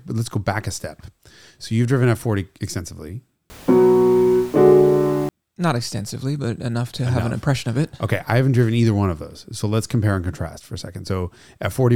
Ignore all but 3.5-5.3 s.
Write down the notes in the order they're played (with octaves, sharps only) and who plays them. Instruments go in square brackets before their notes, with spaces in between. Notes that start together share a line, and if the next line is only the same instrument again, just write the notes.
[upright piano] B2 F#3 B3
D3 G#3 D4 F#4